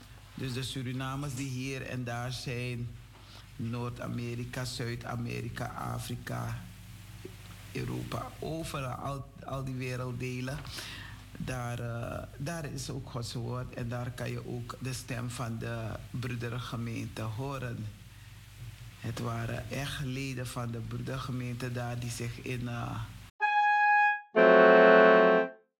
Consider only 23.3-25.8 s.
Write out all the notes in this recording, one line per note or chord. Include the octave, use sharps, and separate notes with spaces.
G#5
F3 F#3 A3 C4 F#4